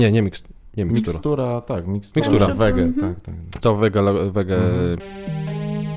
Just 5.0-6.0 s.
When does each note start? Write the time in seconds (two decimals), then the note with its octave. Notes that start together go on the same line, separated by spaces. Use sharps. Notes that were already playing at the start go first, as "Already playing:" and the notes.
Already playing: G3
5.27 D#3
5.47 G#3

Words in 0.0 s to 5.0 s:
Nie, nie, miks, nie mikstura. Mikstura, tak, mikstura. Mikstura. Wege, Mhm. tak, tak. To wega, wega Mhm.